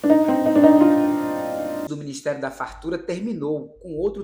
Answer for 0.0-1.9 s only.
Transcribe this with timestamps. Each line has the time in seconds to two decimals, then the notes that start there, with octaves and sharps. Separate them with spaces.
0.04 D4
0.10 D#4
0.28 C4
0.46 D#4
0.55 D4
0.64 D#4
0.81 F4